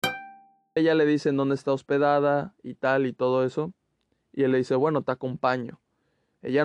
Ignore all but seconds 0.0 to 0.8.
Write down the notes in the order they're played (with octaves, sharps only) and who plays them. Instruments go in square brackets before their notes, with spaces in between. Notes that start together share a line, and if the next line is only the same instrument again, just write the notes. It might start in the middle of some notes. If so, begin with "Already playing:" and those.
[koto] G5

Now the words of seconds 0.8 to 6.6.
ella le dice en dónde está hospedada y tal y todo eso. Y él le dice, bueno, te acompaño. Ella